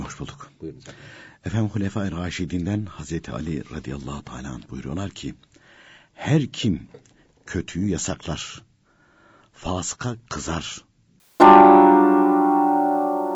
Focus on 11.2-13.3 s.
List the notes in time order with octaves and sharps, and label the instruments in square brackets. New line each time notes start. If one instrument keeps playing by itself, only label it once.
[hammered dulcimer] F#3 G3 D4 F4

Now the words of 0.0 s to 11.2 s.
hoş bulduk. Buyurun efendim. Efendim Hulefai Raşidinden Hazreti Ali radıyallahu teala buyuruyorlar ki her kim kötüyü yasaklar, fasıka kızar